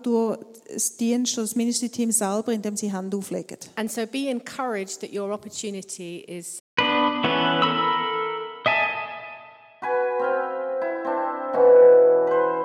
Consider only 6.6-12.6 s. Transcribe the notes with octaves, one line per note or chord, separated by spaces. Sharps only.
B3 D4 B4
E3 B3 C#4 A4 B4
A4 A#4 B5 E6
D#5 E5 G#5 A5
F#4 B4 G#5
C4 F5 G5
E4
C4 D4
B2 E3 C#4 F#4
B4 C5